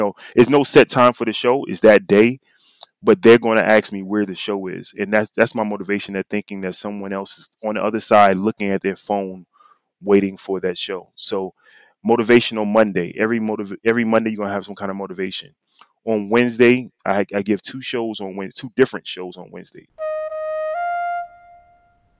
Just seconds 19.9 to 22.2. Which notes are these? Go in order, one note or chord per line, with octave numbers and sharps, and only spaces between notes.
D#5
D#5
F5